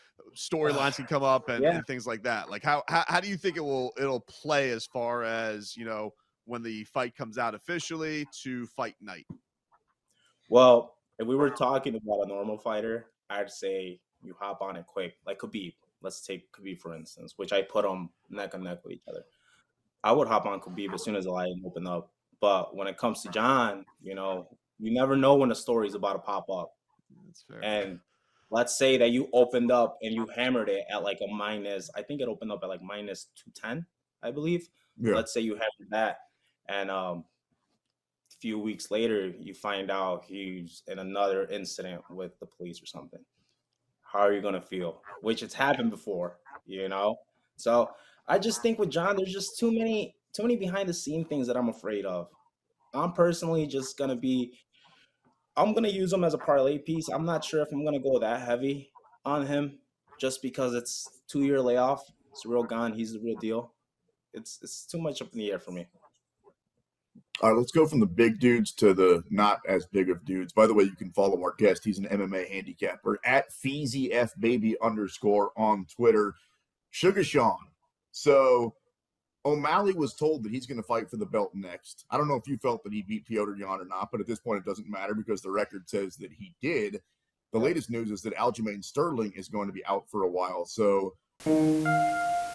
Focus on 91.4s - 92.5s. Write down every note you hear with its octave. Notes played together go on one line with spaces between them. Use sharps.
D#3
F5